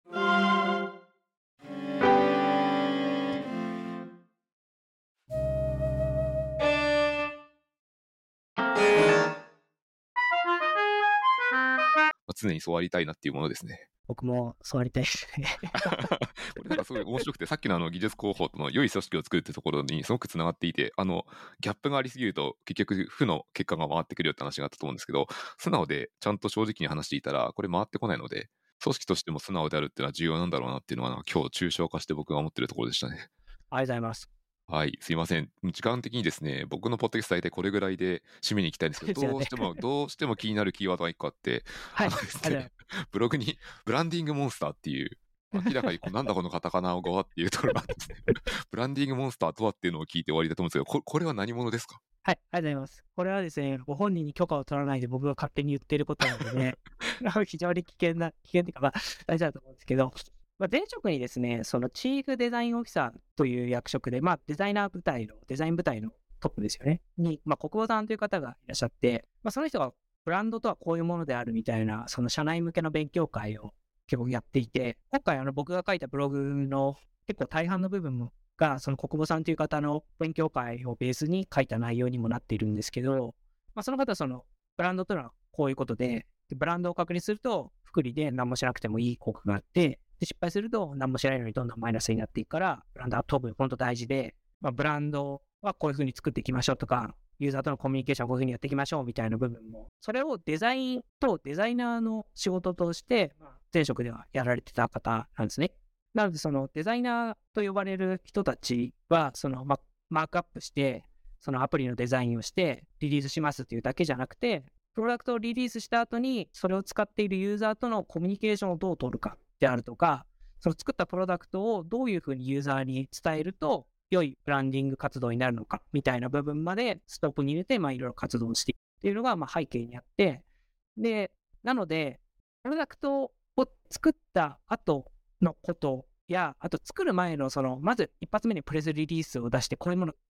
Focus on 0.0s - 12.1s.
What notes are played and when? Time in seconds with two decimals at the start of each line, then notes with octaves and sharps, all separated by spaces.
0.12 F3 G3 G4 F5 C6
1.64 D3 G3 C#4
2.01 B3 G4 G5
3.44 F3 A3 C4
5.31 C2 D3 D#5
6.60 D4 D5
8.58 A3 A#3 C4
8.75 G3 G#3 G#4
8.95 E2 D#3 D4
9.09 D#2 C#5 A5
10.17 B5
10.32 F5
10.46 F4
10.61 D#5
10.76 G#4
11.01 G#5
11.23 C6
11.40 B4
11.52 C4
11.78 D#5
11.96 D#4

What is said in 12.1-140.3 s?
まあ、常にそうありたいなっていうものですね。僕もそうありたいですね。これなんかすごい面白くて、さっきのあの技術広報との良い組織を作るってところにすごくつながっていて、あの、ギャップがありすぎると結局負の結果が回ってくるよって話があったと思うんですけど、素直でちゃんと正直に話していたら、これ回ってこないので、組織としても素直であるっていうのは重要なんだろうなっていうのは、今日抽象化して僕が思ってるところでしたね。ありがとうございます。はい、すいません。時間的にですね、僕のポッドキャスト大体これぐらいで締めに行きたいんですけど、どうしても、 どうしても気になるキーワードが一個あって、はい。ブログにブランディングモンスターっていう、明らかにこうなんだこのカタカナ語はっていうところがあってブランディングモンスターとはっていうのを聞いて終わりだと思うんですけど、ここれは何者ですか？はい、ありがとうございます。これはですね、ご本人に許可を取らないで僕が勝手に言ってることなので、 ね、非常に危険な、危険っていうか、まあ、大事だと思うんですけど、まあ、前職にですね、そのチーフデザインオフィサーという役職で、まあ、デザイナー部隊の、デザイン部隊のトップですよね。に、まあ、国母さんという方がいらっしゃって、まあ、その人がブランドとはこういうものであるみたいな、その社内向けの勉強会を結構やっていて、今回あの僕が書いたブログの結構大半の部分もが、その国母さんという方の勉強会をベースに書いた内容にもなっているんですけど、まあ、その方はそのブランドというのはこういうことで、でブランドを確認すると、福利で何もしなくてもいい効果があって、で、失敗すると何もしないのにどんどんマイナスになっていくから、ブランドは当分本当大事で、まあ、ブランドはこういうふうに作っていきましょうとか、ユーザーとのコミュニケーションをこういうふうにやっていきましょうみたいな部分も、それをデザインとデザイナーの仕事として、前職ではやられてた方なんですね。なので、そのデザイナーと呼ばれる人たちは、その、マークアップして、そのアプリのデザインをしてリリースしますっていうだけじゃなくて、プロダクトをリリースした後に、それを使っているユーザーとのコミュニケーションをどう取るかであるとか、その作ったプロダクトをどういうふうにユーザーに伝えると、良いブランディング活動になるのか、みたいな部分までストップに入れて、まあいろいろ活動していくっていうのが、まあ背景にあって、で、なので、プロダクトを作った後のことや、あと作る前の、その、まず一発目にプレスリリースを出して、こういうもの